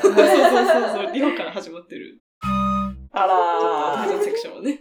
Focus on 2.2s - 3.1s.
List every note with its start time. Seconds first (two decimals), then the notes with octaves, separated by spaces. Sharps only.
2.43 C2 G3 D#6